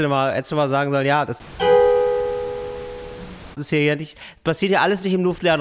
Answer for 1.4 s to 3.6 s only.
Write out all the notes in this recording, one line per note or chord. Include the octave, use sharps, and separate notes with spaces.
G#4 B4 G5